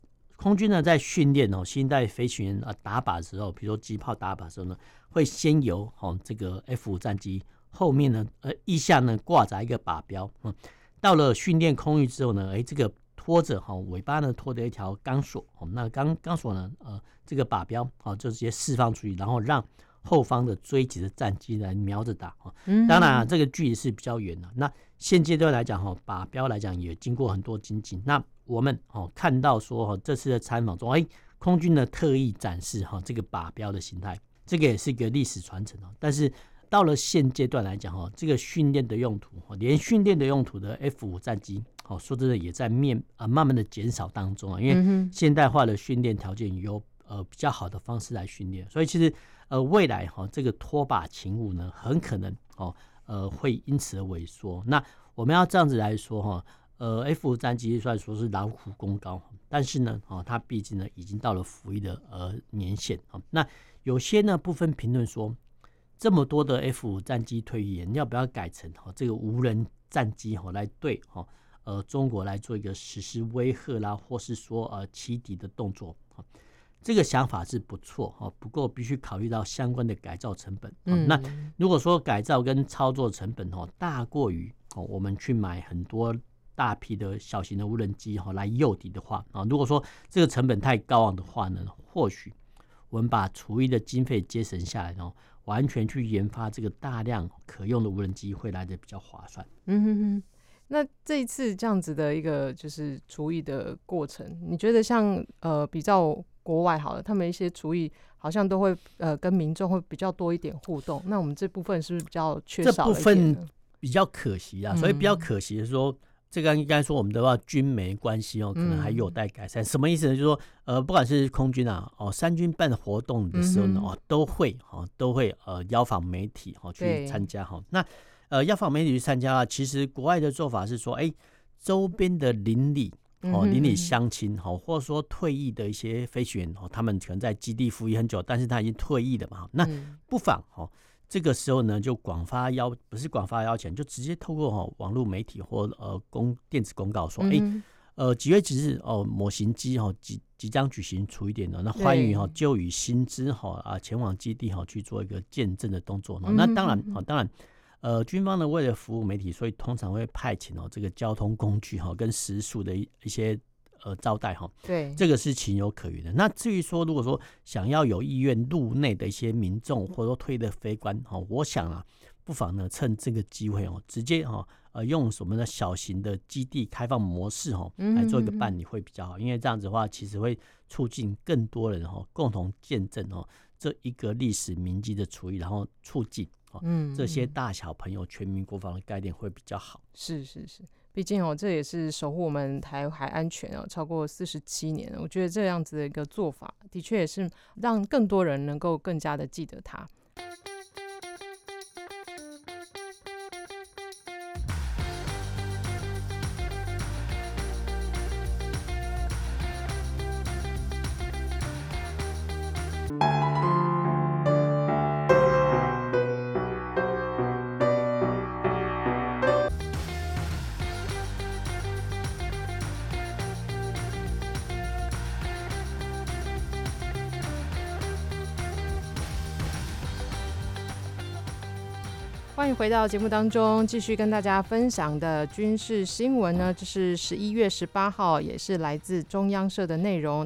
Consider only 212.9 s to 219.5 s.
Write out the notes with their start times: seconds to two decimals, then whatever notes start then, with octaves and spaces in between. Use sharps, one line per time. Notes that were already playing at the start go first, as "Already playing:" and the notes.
Already playing: D3
213.01 D2 G#5
213.22 B5
213.35 B5
213.42 F3 C6
213.84 D2
214.26 D3 D5
214.68 D2
215.09 B1 C5
215.52 B2
215.93 B2 B4
216.35 B1
216.76 B1 C5
217.18 B2
217.60 B2 D5
218.01 B1
218.44 B1
218.86 B2
219.22 C5
219.27 B2 D5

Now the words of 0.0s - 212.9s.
空军呢在训练哦新一代飞行员啊打靶的时候，比如说机炮打靶的时候呢，会先由哦这个 F 五战机后面呢，呃，翼下呢挂着一个靶标。嗯，到了训练空域之后呢，哎，这个。拖着哈尾巴呢，拖着一条钢索，哦那钢钢索呢，呃，这个靶标啊，就直接释放出去，然后让后方的追击的战机来瞄着打哈。当然啊，这个距离是比较远的。那现阶段来讲哈，靶标来讲也经过很多精进。那我们哦看到说哈，这次的参访中，哎，空军呢特意展示哈这个靶标的形态，这个也是一个历史传承哦。但是 到了现阶段来讲哈，这个训练的用途，连训练的用途的 F 五战机。哦，说真的，也在面啊，慢慢的减少当中啊，因为现代化的训练条件有呃比较好的方式来训练，所以其实呃未来哈这个拖把勤务呢，很可能哦呃会因此而萎缩。那我们要这样子来说哈，呃 F 战机虽然说是劳苦功高，但是呢哦它毕竟呢已经到了服役的呃年限啊。那有些呢部分评论说，这么多的 F 五战机退役，你要不要改成哈这个无人战机哈来对哈？呃，中国来做一个实施威吓啦，或是说呃欺敌的动作啊，这个想法是不错哈，不过必须考虑到相关的改造成本。嗯，那如果说改造跟操作成本哦大过于哦我们去买很多大批的小型的无人机哈来诱敌的话啊，如果说这个成本太高昂的话呢，或许我们把除役的经费节省下来哦，完全去研发这个大量可用的无人机会来的比较划算。嗯哼哼。那这一次这样子的一个就是除役的过程，你觉得像呃比较国外好了，他们一些厨艺好像都会呃跟民众会比较多一点互动。那我们这部分是不是比较缺少？这部分比较可惜啊，所以比较可惜的是说，嗯、这个应该说我们的话军媒关系哦，可能还有待改善。嗯、什么意思呢？就是说呃，不管是空军啊，哦，三军办活动的时候呢，哦，都会哦都会呃邀访媒体哦去参加哈。那呃，邀访媒体去参加啊，其实国外的做法是说，哎、欸，周边的邻里哦，邻里乡亲哈，或者说退役的一些飞行员哦，他们可能在基地服役很久，但是他已经退役了嘛，那不妨哈，这个时候呢，就广发邀，不是广发邀请，就直接透过哈网络媒体或呃公电子公告说，哎、欸，呃几月几日哦，模型机哈即即将举行除役典礼，那欢迎哈就以薪资哈啊前往基地哈去做一个见证的动作，那当然啊，当然。呃，军方呢，为了服务媒体，所以通常会派遣哦这个交通工具哈跟食宿的一一些呃招待哈。对，这个是情有可原的。那至于说，如果说想要有意愿入内的一些民众，或者说退役的非官哈，我想啊，不妨呢趁这个机会哦，直接哈呃用什么呢小型的基地开放模式哈来做一个办理会比较好，因为这样子的话，其实会促进更多人哈共同见证哦这一个历史铭记的除役，然后促进。嗯，这些大小朋友全民国防的概念会比较好。是是是，毕竟哦，这也是守护我们台海安全哦，超过四十七年了。我觉得这样子的一个做法，的确也是让更多人能够更加的记得它。